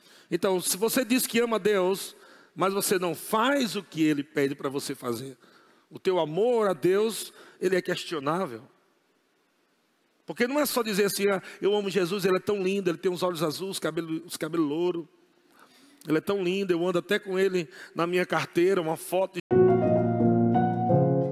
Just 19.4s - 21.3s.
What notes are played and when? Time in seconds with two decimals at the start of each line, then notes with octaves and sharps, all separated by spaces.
19.51 A#2 F3 F#4
19.68 F5
19.82 A#2 F3 D#5
19.96 F5
20.20 A#2 F3
20.54 A#2 F3 F#5
20.89 C#3 F3 C5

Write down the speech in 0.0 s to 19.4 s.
Então, se você diz que ama Deus, mas você não faz o que Ele pede para você fazer, o teu amor a Deus, ele é questionável. Porque não é só dizer assim, ah, eu amo Jesus, ele é tão lindo, ele tem os olhos azuis, os cabelos, os cabelos louros. Ele é tão lindo, eu ando até com ele na minha carteira, uma foto de